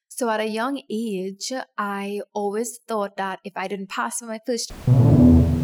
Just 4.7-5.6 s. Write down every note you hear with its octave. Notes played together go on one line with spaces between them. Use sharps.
B2
C#3
A2
D3
E2